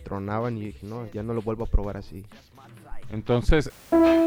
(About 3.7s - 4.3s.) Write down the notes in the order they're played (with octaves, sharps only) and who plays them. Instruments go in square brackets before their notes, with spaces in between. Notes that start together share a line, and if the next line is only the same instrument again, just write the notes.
[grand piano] E4